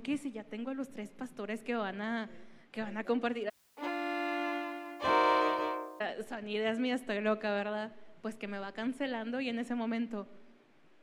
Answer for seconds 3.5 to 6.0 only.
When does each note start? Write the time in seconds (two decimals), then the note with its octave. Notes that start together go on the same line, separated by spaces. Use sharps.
3.78 D4 F4
5.01 D#4 F#4 A#4 C5 D5 E5